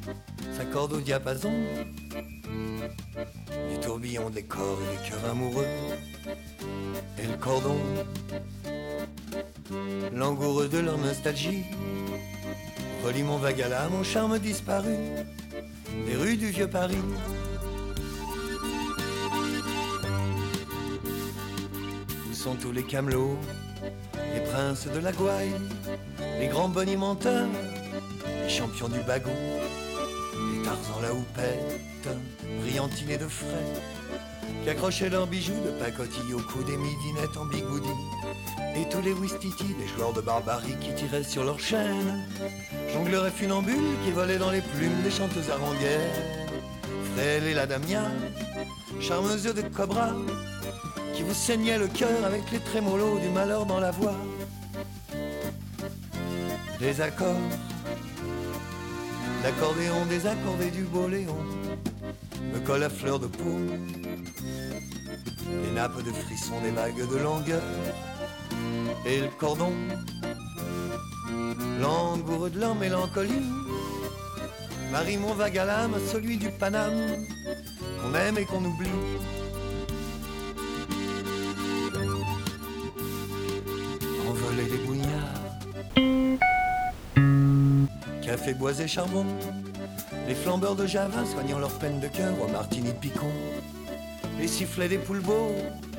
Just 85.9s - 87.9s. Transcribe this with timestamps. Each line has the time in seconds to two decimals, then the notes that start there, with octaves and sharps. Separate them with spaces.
85.97 C4
86.42 F#5
87.17 C#3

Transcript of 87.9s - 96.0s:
café boisé charbon, les flambeurs de Java soignant leur peine de cœur au martini picon, les sifflets des poules beaux